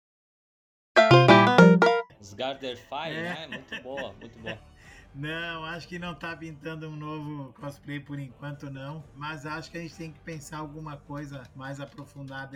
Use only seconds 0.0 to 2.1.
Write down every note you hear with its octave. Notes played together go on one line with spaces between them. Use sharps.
A3 E5 F5 G6
C3 F4 C5
A#2 E3 G3 E4 G4
B3
F3 G3 A#4
A#4 F5 B5 B6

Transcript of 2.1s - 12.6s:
Os Garderfai, É. né? Muito boa, muito boa. Não, acho que não tá pintando um novo cosplay por enquanto não, mas acho que a gente tem que pensar alguma coisa mais aprofundada